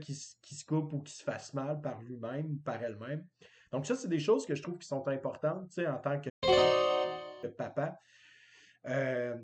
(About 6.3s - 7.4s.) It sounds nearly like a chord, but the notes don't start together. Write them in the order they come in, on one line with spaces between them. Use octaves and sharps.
C5 F#4 D5 D#4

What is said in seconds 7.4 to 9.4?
papa. Euh,